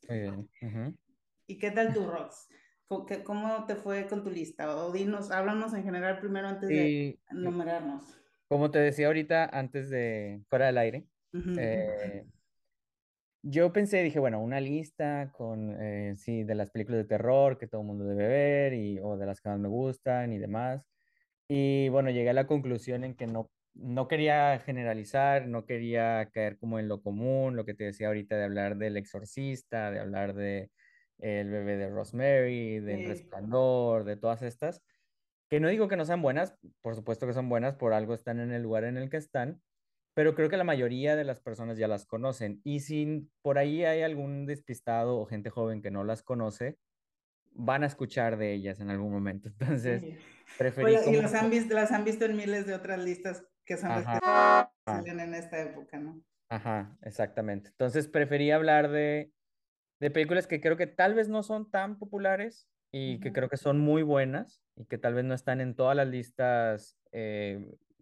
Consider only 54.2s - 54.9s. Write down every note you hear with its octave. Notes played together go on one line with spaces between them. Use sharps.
G#3 B3 C#4 F#4